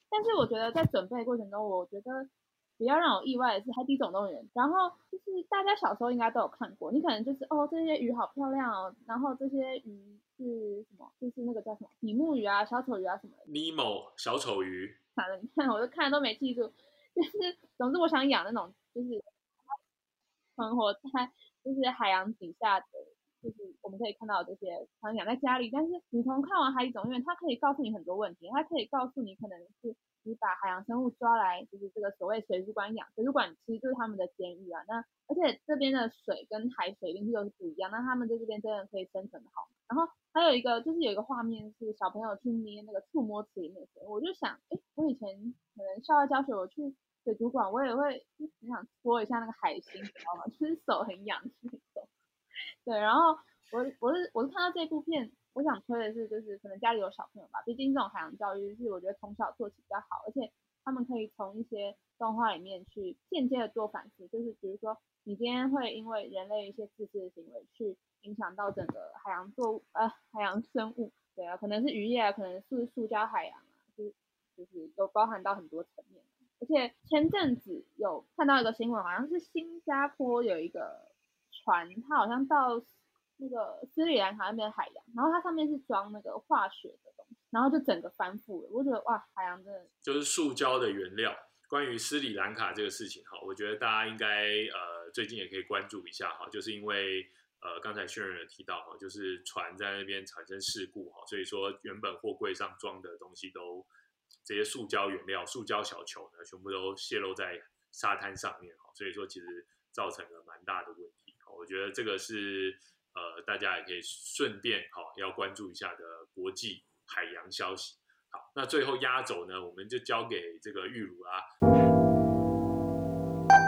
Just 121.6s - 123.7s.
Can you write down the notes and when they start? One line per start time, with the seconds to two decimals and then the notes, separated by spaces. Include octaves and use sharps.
121.62 A1 G2 E3 A#3 E4
123.50 G5